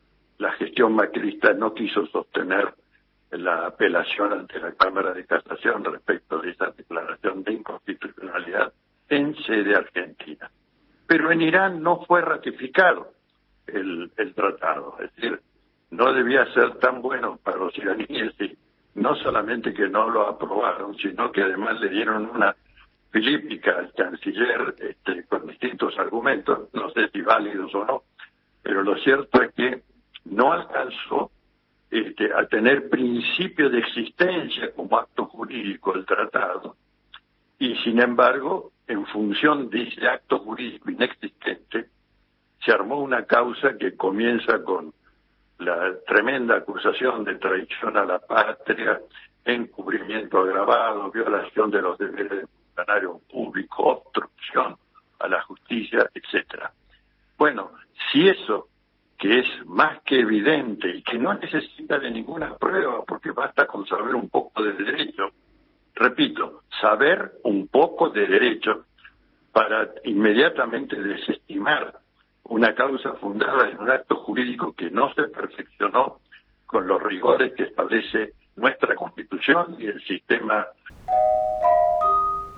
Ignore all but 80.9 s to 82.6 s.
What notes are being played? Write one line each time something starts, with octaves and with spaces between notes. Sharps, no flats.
D#5 F#5
D#5 F5 B5
G4 D#6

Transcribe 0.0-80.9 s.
la gestión macrista no quiso sostener la apelación ante la Cámara de Casación respecto de esa declaración de inconstitucionalidad en sede argentina. Pero en Irán no fue ratificado el, el tratado, es decir, no debía ser tan bueno para los iraníes y no solamente que no lo aprobaron, sino que además le dieron una filípica al canciller este, con distintos argumentos, no sé si válidos o no, pero lo cierto es que no alcanzó este, a tener principio de existencia como acto jurídico el tratado, y sin embargo, en función de ese acto jurídico inexistente, se armó una causa que comienza con la tremenda acusación de traición a la patria, encubrimiento agravado, violación de los deberes del funcionario público, obstrucción a la justicia, etcétera. Bueno, si eso que es más que evidente y que no necesita de ninguna prueba porque basta con saber un poco de derecho, repito, saber un poco de derecho para inmediatamente desestimar una causa fundada en un acto jurídico que no se perfeccionó con los rigores que establece nuestra constitución y el sistema